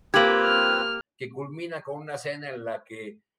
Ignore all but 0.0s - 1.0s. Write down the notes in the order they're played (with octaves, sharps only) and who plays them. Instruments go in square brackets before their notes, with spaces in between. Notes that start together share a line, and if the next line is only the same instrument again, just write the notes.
[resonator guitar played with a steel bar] A#3 G4 [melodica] C4 F4 B4 [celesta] G#6 F#7
[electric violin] F6